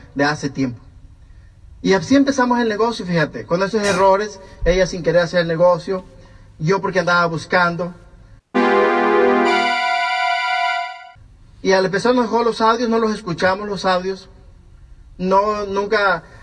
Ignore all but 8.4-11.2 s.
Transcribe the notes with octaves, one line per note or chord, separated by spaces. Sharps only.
G#3 B3 F4 G4
F5 F#5 B5 D7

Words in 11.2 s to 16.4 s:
Y al empezar nos dejó los audios, no los escuchamos los audios. No, nunca,